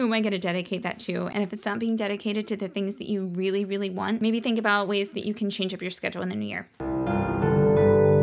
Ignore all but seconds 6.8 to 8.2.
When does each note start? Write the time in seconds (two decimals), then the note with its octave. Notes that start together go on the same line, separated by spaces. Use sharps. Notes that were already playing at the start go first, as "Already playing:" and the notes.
Already playing: C2 C3 E3
7.06 G1 F4
7.41 D3 A4
7.76 G2 B4